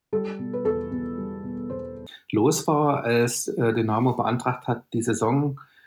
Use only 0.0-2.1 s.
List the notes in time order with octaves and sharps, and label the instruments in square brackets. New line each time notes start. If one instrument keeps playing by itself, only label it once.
[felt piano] G3 A4
B2
B4
E2 A4
E2
G3
B2
E2 C5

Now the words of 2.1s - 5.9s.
los war, als äh, Dynamo beantragt hat, die Saison